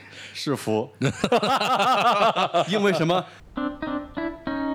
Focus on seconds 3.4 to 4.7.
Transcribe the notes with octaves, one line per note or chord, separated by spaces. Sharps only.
C4 D4
D#4
C4 D4
D4 E4
C#4 D#4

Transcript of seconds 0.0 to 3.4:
是福，因为什么？